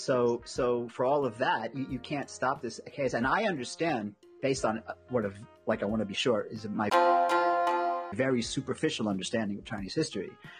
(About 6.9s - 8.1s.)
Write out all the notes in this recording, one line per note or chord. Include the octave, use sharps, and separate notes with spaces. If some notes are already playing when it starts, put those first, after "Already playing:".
F3 C4 F4
F3 C4 F4
F3 C4 F4